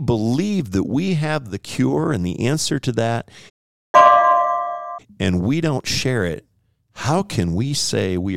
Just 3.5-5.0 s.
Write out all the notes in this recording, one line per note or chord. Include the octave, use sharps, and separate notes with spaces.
D5 D#5 F5 C6 D6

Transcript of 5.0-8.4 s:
and we don't share it, how can we say we